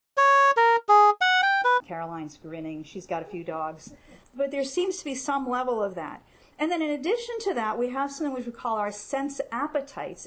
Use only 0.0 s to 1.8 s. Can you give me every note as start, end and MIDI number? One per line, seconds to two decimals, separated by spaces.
0.17 0.51 73
0.57 0.76 70
0.89 1.10 68
1.21 1.41 78
1.43 1.61 79
1.64 1.77 71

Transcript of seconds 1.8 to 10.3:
Caroline's grinning; she's got a few dogs, but there seems to be some level of that. And then in addition to that, we have something which we call our sense appetites,